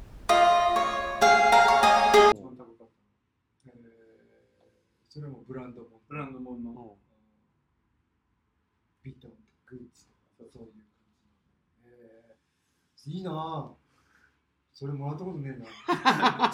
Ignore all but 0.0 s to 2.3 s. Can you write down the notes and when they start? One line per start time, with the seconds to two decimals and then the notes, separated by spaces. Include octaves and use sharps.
0.29 F4 D#5
0.76 C#5
1.21 G#4 F5
1.52 F5 A#5
1.68 C#5
1.83 D#5 G#5
2.14 G#4 D#5 G#5